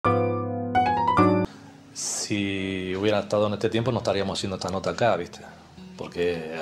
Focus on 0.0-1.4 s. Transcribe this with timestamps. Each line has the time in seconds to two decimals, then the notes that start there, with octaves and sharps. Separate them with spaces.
0.04 G#2 F3 B3 F4 D6
0.75 F#5
0.86 G#5
0.97 A#5
1.08 B5
1.17 G#2 F#3 D4 D6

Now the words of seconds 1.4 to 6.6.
si hubiera estado en este tiempo, no estaríamos haciendo esta nota acá, ¿viste? Porque